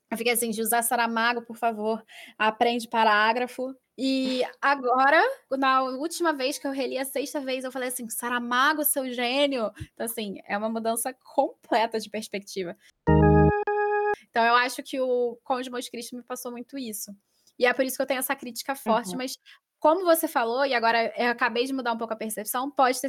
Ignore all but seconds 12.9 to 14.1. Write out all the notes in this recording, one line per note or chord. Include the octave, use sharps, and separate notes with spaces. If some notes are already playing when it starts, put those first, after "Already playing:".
D#2 D#3 G#3 A#4
G#4
G#4